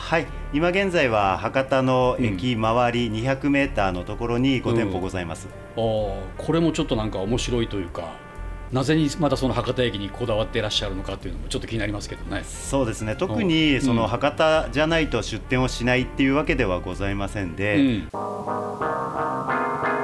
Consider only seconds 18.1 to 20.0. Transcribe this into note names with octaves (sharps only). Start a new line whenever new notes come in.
G#2 D#3 G3 B3
G#2 D#3 G3 B3
C2 C3 D#3
C2 C3 D#3
C3 D#3 B3 F4 G#4
C3 D#3 B3 F4 G#4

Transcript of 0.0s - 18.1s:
はい、今現在は博多の駅周り200メーターのところに5店舗ございます。あー。これもちょっとなんか面白いというかなぜにまたその博多駅にこだわっていらっしゃるのかというのもちょっと気になりますけどね。そうですね。特うにん。その博多じゃないと出店をしないっていうわけではございませんで、うん。